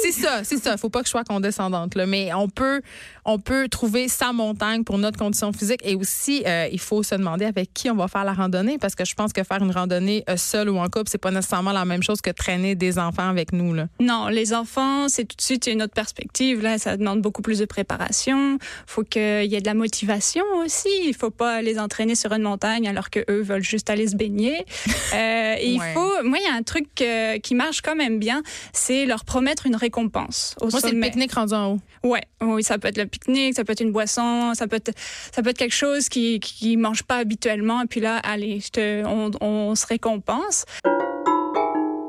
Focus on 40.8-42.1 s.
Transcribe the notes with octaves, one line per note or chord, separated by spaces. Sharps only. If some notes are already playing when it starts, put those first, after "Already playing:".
D4 E4 F4 B4 C#5
G4 C5 F5
D#4 F4 G4 B5 E6
G4 G#4 A#4 E5 G5 G#5
D#4